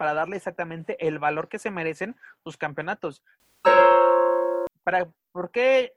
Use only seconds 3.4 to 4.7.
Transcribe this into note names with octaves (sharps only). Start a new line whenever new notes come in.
F4 A#4 C5 C#5 A#5 E6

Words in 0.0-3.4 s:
para darle exactamente el valor que se merecen sus campeonatos.